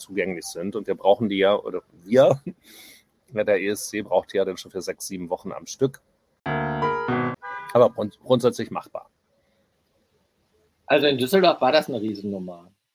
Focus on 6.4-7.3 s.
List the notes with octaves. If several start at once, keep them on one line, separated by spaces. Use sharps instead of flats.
D2 A#3
G#4 A#4 B5
G#1 B2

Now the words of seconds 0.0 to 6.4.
zugänglich sind. Und wir brauchen die ja, oder wir, ja, der ESC braucht die ja dann schon für sechs, sieben Wochen am Stück.